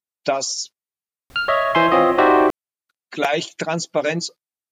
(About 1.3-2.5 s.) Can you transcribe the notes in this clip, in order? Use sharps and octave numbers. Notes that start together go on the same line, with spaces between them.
F6
C#5 D#5 E5
E3 C5 E5 G#5 C6
C4 F4 C#5 D#5
D#4 F#4 G4 C5 D5 E5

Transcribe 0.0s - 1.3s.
das